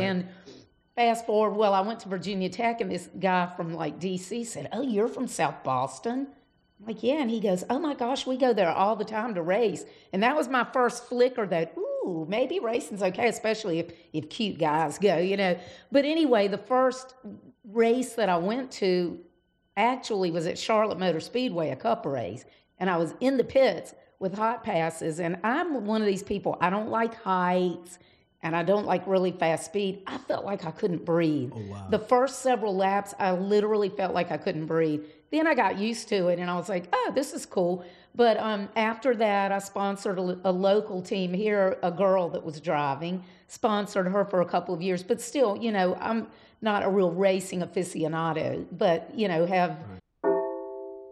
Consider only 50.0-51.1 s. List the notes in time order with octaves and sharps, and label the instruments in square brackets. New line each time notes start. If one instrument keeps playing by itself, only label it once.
[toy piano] E4 G4 C5 E5 A5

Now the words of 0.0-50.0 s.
And fast forward, well, I went to Virginia Tech and this guy from like DC said, Oh, you're from South Boston? Like, yeah. And he goes, oh my gosh, we go there all the time to race. And that was my first flicker that, ooh, maybe racing's okay, especially if, if cute guys go, you know. But anyway, the first race that I went to actually was at Charlotte Motor Speedway, a cup race. And I was in the pits with hot passes. And I'm one of these people, I don't like heights and I don't like really fast speed. I felt like I couldn't breathe. Oh, wow. The first several laps, I literally felt like I couldn't breathe. Then I got used to it and I was like, oh, this is cool. But um, after that, I sponsored a, a local team here, a girl that was driving, sponsored her for a couple of years. But still, you know, I'm not a real racing aficionado, but, you know, have